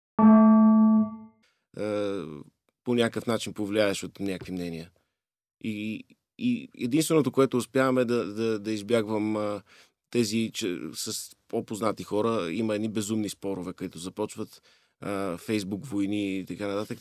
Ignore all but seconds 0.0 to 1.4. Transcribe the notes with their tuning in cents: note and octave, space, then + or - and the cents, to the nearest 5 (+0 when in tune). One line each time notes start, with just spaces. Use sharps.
A3 -15 A5 +0 D6 -35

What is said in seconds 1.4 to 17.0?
а, по някакъв начин повлияеш от някакви мнения. И, и единственото, което успяваме да, да, да избягвам а, тези, че с по-познати хора има едни безумни спорове, които започват Фейсбук войни и така нататък.